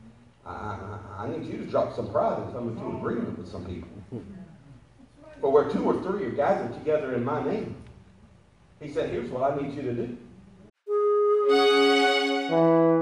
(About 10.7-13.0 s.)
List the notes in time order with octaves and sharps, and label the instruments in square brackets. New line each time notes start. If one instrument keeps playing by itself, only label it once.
[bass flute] G#4
[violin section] C#4 F#5
[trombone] E3